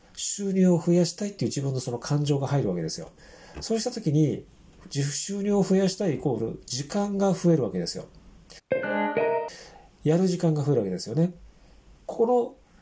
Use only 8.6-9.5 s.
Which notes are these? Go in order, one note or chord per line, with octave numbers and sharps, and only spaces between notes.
C5
G#3 D4 F#6
A#4 D#5 E5 A#5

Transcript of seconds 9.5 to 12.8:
やる時間が増えるわけですよね。この、